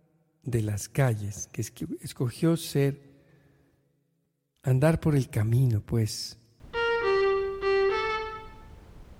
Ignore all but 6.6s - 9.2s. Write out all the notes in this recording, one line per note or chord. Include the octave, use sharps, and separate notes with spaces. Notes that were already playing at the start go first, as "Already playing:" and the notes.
A#4
G4
G4
A4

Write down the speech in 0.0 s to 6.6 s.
de las calles, que escogió ser, andar por el camino, pues